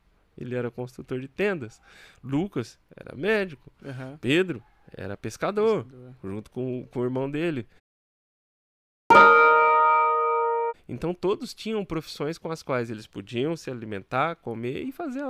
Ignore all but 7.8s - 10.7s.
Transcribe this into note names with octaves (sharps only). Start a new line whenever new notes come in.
A#4 D#5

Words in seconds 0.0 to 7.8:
Ele era construtor de tendas. Lucas era médico. Aham. Pedro era pescador, Pensador. junto com, com o irmão dele.